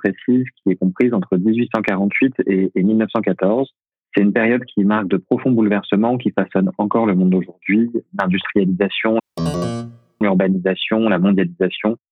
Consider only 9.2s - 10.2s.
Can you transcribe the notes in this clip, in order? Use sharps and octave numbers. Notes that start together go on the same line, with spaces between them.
E2
D3
F2
A#2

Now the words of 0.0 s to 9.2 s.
précise qui est comprise entre 1848 et 1914 c'est une période qui marque de profonds bouleversements qui façonnent encore le monde d'aujourd'hui, l'industrialisation,